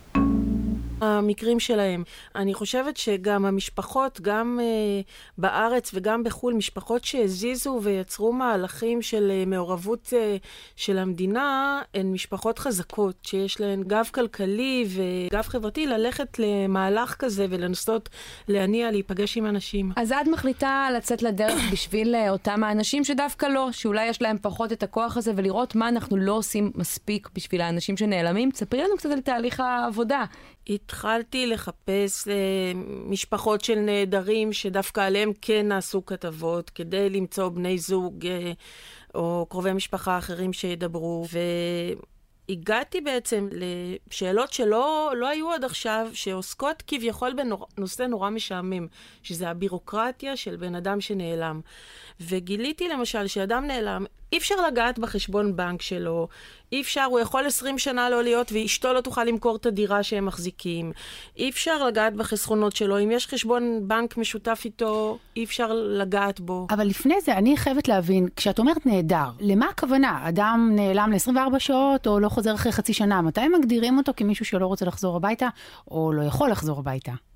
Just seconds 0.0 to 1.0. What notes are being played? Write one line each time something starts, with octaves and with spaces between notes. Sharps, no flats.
A#1 G3 A3 C#4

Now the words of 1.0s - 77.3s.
המקרים שלהם. אני חושבת שגם המשפחות, גם uh, בארץ וגם בחו"ל, משפחות שהזיזו ויצרו מהלכים של uh, מעורבות uh, של המדינה, הן משפחות חזקות, שיש להן גב כלכלי וגב חברתי ללכת למהלך כזה ולנסות להניע, להיפגש עם אנשים. אז את מחליטה לצאת לדרך בשביל אותם האנשים שדווקא לא, שאולי יש להם פחות את הכוח הזה, ולראות מה אנחנו לא עושים מספיק בשביל האנשים שנעלמים. תספרי לנו קצת על תהליך העבודה. התחלתי לחפש אה, משפחות של נעדרים, שדווקא עליהם כן נעשו כתבות, כדי למצוא בני זוג אה, או קרובי משפחה אחרים שידברו. ו... הגעתי בעצם לשאלות שלא לא היו עד עכשיו, שעוסקות כביכול בנושא נורא משעמם, שזה הבירוקרטיה של בן אדם שנעלם. וגיליתי למשל שאדם נעלם, אי אפשר לגעת בחשבון בנק שלו, אי אפשר, הוא יכול 20 שנה לא להיות ואשתו לא תוכל למכור את הדירה שהם מחזיקים. אי אפשר לגעת בחסכונות שלו, אם יש חשבון בנק משותף איתו, אי אפשר לגעת בו. אבל לפני זה, אני חייבת להבין, כשאת אומרת נהדר, למה הכוונה? אדם נעלם ל-24 שעות או לא חוזר אחרי חצי שנה? מתי מגדירים אותו כמישהו שלא רוצה לחזור הביתה או לא יכול לחזור הביתה?